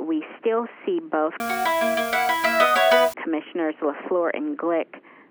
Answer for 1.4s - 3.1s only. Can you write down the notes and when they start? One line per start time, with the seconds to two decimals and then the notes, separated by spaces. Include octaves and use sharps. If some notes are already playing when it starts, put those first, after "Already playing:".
Already playing: A#3
1.50 F#4
1.65 E4
1.81 A#3
1.97 A#3
2.13 E4 F#5
2.29 E4
2.44 A#3 E5
2.60 B3 D#5
2.75 E4 C#5
2.91 B3 B4